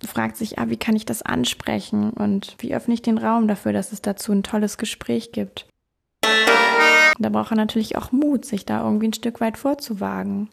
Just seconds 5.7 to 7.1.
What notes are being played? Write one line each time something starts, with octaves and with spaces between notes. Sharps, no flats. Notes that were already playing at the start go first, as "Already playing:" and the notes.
A3
G3 A#3 A#4
D#4